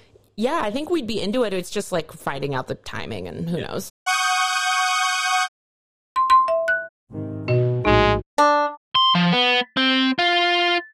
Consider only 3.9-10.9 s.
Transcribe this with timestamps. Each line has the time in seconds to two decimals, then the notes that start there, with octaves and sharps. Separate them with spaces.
4.06 F#5 C#6 D#6 G6
6.16 C6
6.30 C6
6.48 E5
6.68 F#6
7.11 G#2 C3 D#3
7.48 B2 F#4 D#5
7.85 A#1 A2 G#3 D#4 F#4
8.38 D4
8.95 C6
9.15 F3
9.33 B3
9.77 C4
10.19 F4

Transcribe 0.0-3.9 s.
Yeah, I think we'd be into it. It's just like finding out the timing and who knows.